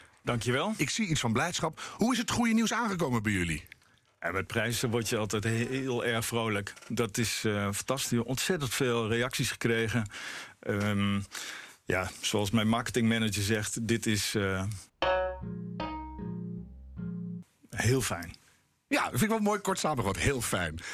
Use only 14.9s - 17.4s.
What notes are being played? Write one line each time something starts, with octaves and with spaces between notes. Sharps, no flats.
C2 F#3
A#2 F3 G#3
C2 D#4
A#2 F3 G#3
C2
A#2 F3 G#3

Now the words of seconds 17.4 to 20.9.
heel fijn. Ja, dat vind ik wel mooi kort samengevat. Heel fijn.